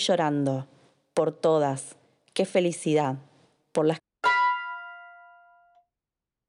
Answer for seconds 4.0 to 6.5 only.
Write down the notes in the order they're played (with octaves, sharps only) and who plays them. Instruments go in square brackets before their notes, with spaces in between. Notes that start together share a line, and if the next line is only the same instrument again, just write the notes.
[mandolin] F5 B5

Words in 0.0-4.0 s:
llorando, por todas, qué felicidad, por las